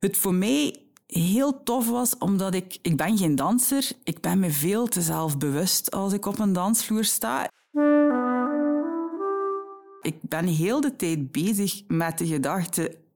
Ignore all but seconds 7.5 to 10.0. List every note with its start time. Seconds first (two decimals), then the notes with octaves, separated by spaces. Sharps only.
7.75 D4
8.11 B3
8.46 D4
8.83 E4
9.11 E4
9.18 G4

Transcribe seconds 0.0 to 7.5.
het voor mij heel tof was, omdat ik... Ik ben geen danser. Ik ben me veel te zelfbewust als ik op een dansvloer sta.